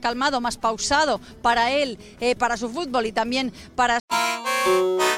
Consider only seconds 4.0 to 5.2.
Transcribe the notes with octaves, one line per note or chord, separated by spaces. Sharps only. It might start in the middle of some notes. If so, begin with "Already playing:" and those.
A#3 E4 F4 A#4
C4 C#5
F#3
A3 B3 D#4